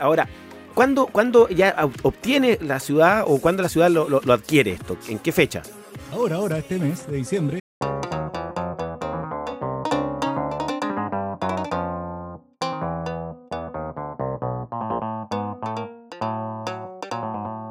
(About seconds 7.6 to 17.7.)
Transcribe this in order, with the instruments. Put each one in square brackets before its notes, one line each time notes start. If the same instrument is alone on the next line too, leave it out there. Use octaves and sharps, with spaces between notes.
[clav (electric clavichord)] C#2 C#3 [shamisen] G3
[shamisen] F3
[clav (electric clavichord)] D#2 D#3 [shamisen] F#3
[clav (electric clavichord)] E2 E3 [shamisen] F3
[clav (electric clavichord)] F2 F3 [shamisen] F#3
[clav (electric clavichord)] E2 E3 [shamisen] B3
[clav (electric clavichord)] D#2 D#3 [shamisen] C4
[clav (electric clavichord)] E3
D#3
D2 D3
[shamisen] B3 C#4
[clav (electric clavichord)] C2 C3
[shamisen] D#4
[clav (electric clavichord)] C#2 C#3 [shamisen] C4 D4
[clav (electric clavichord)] C#3 [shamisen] C#4 D#4
[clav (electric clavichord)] D2 D3
[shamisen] D4
D#4
C4 D4
[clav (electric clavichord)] G#3 [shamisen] C4 D4
[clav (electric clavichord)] G3
G#2 G#3
G2 G3
[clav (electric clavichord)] F#2 F#3 [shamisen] F4
[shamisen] E4
D#4
D4
[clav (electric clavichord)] F2 F3 [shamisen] B3 C#4
[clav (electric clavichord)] E3 [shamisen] C4
[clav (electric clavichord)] D#3
E2 E3
[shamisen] B3
[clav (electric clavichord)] E2 E3 [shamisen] B3
[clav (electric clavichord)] D#2 D#3
D2 D3
C2 C3
B1 B2
A#2
A2
A#1 A#2
A2
[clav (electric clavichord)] G#2 [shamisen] B3
[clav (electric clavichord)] A2 [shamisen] A3
[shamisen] A#3
F3
[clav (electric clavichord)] A2 [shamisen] F#3
[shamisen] F#3
G3
[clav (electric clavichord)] A#2 [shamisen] F#3
[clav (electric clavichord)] A2
G#2
A2